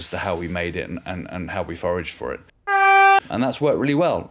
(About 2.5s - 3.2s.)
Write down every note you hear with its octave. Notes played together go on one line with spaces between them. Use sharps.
G4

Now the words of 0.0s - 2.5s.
as to how we made it and, and, and how we foraged for it.